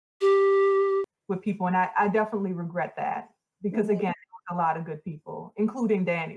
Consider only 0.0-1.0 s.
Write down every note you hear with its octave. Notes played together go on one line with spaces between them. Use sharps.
G4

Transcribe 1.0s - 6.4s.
with people, and I, I definitely regret that because mm-hmm. again, a lot of good people, including Danny.